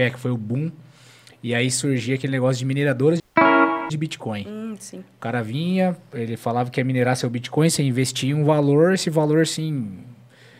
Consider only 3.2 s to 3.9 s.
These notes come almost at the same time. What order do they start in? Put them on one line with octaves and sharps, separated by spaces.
E4 C#4 A#4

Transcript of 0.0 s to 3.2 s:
que é que foi o boom. E aí surgia aquele negócio de mineradoras